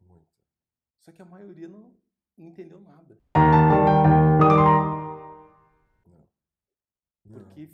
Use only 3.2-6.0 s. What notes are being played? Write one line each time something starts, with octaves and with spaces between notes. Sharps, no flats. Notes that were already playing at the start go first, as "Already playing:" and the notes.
D#2 A#5
A5
D#3 G3 A5
G5
D#2 G5
D#3 G3 D#6
D6
C6
A#5